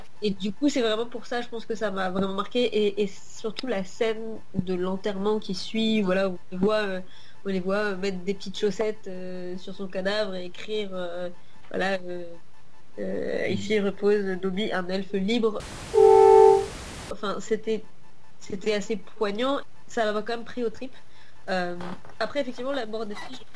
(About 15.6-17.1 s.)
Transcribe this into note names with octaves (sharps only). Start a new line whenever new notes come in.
G4 A4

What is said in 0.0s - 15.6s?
et du coup, c'est vraiment pour ça, je pense que ça m'a vraiment marqué. Et, surtout la scène de l'enterrement qui suit, voilà, où on les voit, euh, on les voit euh, mettre des petites chaussettes sur son cadavre et écrire, voilà, ici repose Dobby, un elfe libre.